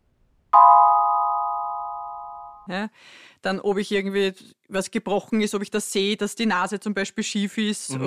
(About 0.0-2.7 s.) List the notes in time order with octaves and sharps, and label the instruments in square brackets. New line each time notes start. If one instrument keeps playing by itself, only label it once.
[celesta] F5 G#5 B5 C6 D#6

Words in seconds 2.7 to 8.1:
Ja. Dann, ob ich irgendwie was gebrochen ist, ob ich das sehe, dass die Nase zum Beispiel schief ist mhm.